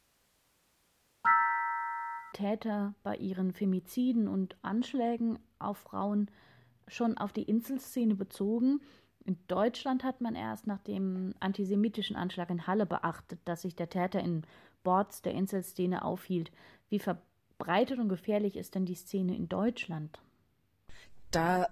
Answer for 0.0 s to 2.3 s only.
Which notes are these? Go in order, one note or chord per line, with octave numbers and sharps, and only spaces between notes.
A#5 E6 F6 G6 A6 B6